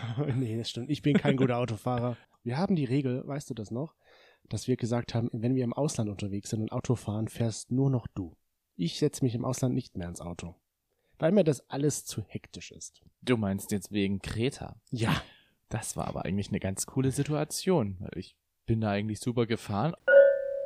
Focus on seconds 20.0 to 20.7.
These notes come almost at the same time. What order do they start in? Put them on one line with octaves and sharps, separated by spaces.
C5 C#5 D#5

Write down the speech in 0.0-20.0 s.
nee, das stimmt. Ich bin kein guter Autofahrer. Wir haben die Regel, weißt du das noch, dass wir gesagt haben, wenn wir im Ausland unterwegs sind und Auto fahren, fährst nur noch du. Ich setze mich im Ausland nicht mehr ins Auto. Weil mir das alles zu hektisch ist. Du meinst jetzt wegen Kreta. Ja. Das war aber eigentlich eine ganz coole Situation, weil ich bin da eigentlich super gefahren.